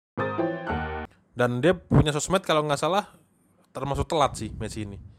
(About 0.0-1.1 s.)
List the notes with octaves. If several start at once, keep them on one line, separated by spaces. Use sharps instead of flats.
G#1 G#4 A#4 C5 D#6 A6
E3 F3 C5 C#5 G5
D#2 F#5 A5 F6 F#6